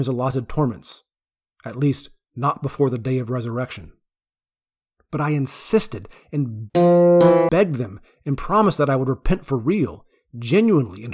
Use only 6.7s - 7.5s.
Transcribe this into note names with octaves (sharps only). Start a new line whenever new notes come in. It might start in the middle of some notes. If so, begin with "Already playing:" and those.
F3
E3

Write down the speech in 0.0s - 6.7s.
his allotted torments, at least not before the day of resurrection. But I insisted and